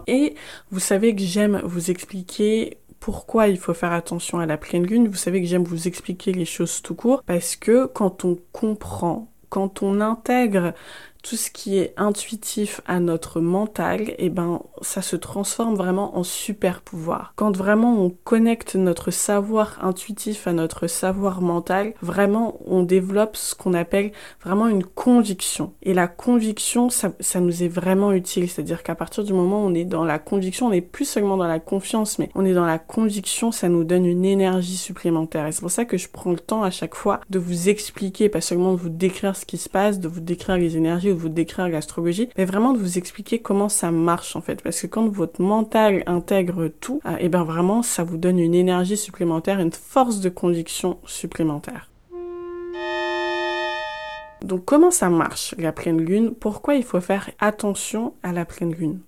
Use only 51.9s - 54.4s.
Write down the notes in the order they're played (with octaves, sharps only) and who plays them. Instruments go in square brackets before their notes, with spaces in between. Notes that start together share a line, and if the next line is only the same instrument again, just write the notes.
[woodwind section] F4
[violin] D#5 A5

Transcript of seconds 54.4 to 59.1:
Donc comment ça marche la pleine lune? Pourquoi il faut faire attention à la pleine lune?